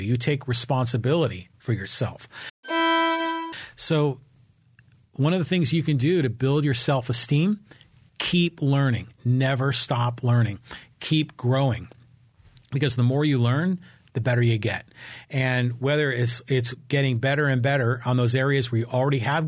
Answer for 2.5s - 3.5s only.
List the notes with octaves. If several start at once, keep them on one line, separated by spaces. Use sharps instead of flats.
E4 G6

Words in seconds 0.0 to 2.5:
You take responsibility for yourself.